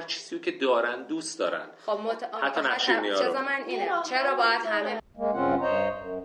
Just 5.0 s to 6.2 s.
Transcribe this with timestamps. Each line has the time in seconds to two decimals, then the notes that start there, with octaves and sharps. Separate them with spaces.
5.17 G#3 A#3
5.33 G2 C#3 C4 C#4 F4 F#5
5.61 G2 C5 C#5 D#5 A#5
5.95 F#2